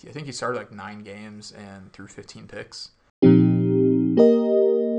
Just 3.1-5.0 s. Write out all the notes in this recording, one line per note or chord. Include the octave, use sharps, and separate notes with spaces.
A#2 F3 C4 D#4 G4
A#3 G4 A#4 D#5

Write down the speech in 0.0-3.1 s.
I think he started like nine games and threw 15 picks,